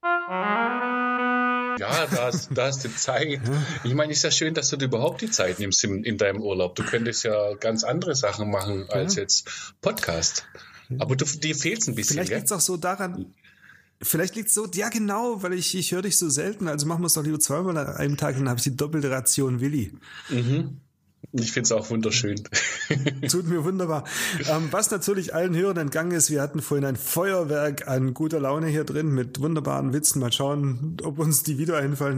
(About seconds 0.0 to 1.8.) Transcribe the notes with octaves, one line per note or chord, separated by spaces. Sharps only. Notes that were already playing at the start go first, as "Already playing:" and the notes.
F4
F#3
G#3
A#3
B3
B3
B3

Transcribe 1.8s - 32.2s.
Ja, da hast, da hast du Zeit. Ich meine, ist ja schön, dass du dir überhaupt die Zeit nimmst in, in deinem Urlaub. Du könntest ja ganz andere Sachen machen als ja. jetzt Podcast. Aber du, dir fehlt ein bisschen. Vielleicht liegt es auch so daran, Vielleicht liegt es so, ja genau, weil ich, ich höre dich so selten, also machen wir es doch lieber zweimal an einem Tag, dann habe ich die doppelte Ration Willi. Mhm. Ich finde es auch wunderschön. Tut mir wunderbar. Ähm, was natürlich allen Hörern entgangen ist, wir hatten vorhin ein Feuerwerk an guter Laune hier drin mit wunderbaren Witzen. Mal schauen, ob uns die wieder einfallen.